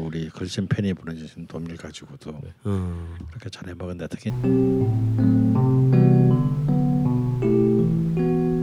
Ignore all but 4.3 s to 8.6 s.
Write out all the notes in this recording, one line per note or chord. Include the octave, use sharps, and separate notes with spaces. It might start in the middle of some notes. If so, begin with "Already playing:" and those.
Already playing: B2
F#3 C4 G4
A2
F#3 A3 C4
C3
E3 G3 B3 F#4
D3
F#3 B3
B2
A3 E4 G4
E3
B3 F#4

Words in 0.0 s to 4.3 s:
우리 걸신 팬이 보내주신 도미를 가지고도 음, 그렇게 잘해 먹었는데 특히